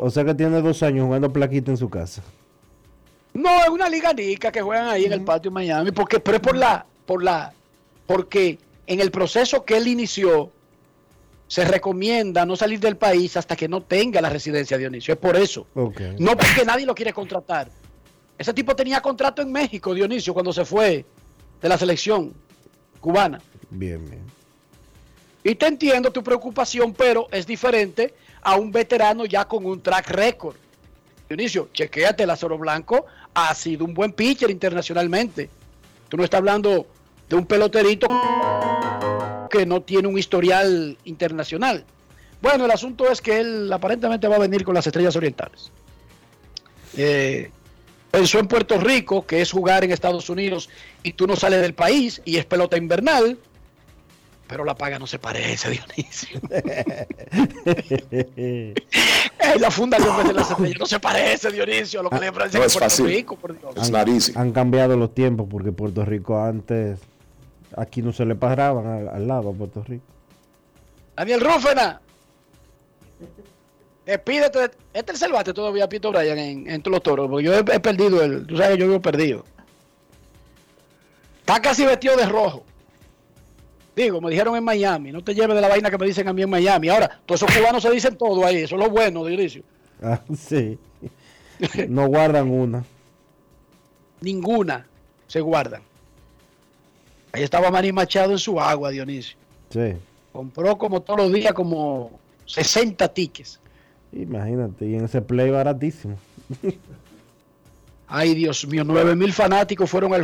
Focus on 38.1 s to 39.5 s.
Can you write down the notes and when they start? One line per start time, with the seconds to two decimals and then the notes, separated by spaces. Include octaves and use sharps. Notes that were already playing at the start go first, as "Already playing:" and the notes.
Already playing: B3
38.23 A#3
38.42 G#2
38.61 A#3
38.82 G#2
39.01 G#2
39.20 G#2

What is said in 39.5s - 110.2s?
que no tiene un historial internacional. Bueno, el asunto es que él aparentemente va a venir con las estrellas orientales. Eh, pensó en Puerto Rico, que es jugar en Estados Unidos y tú no sales del país y es pelota invernal, pero la paga no se parece, Dionisio. Eh, la fundación de las estrellas no se parece, Dionisio, a lo que le parece No es Puerto fácil. Rico, por Dios. Han, han cambiado los tiempos porque Puerto Rico antes, aquí no se le paraban al, al lado a Puerto Rico. Daniel Rúfena. Despídete. de- Este es el bate todavía, Pito Bryan, en, en los toros, porque yo he, he perdido el. Tú sabes que yo vivo perdido. Está casi vestido de rojo. Digo, me dijeron en Miami. No te lleves de la vaina que me dicen a mí en Miami. Ahora, todos esos cubanos se dicen todo ahí. Eso es lo bueno, Dionisio. Ah, sí. No guardan una. Ninguna se guardan. Ahí estaba Manny Machado en su agua, Dionisio. Sí. Compró como todos los días como 60 tickets. Imagínate, y en ese play baratísimo. Ay, Dios mío, 9 mil fanáticos fueron al